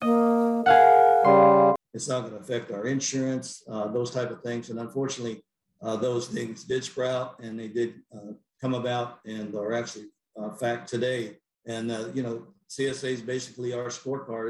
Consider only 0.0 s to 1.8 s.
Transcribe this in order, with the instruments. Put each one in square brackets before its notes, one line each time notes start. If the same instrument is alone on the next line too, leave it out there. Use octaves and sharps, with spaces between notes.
[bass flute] A#3 [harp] D#5
[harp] G#4 F5 F#5 [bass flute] A#4
[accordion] C#3 G3 [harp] C6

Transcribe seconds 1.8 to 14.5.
It's not going to affect our insurance, uh, those type of things. And unfortunately, uh, those things did sprout and they did uh, come about and are actually uh, fact today. And, you know, CSA is basically our scorecard.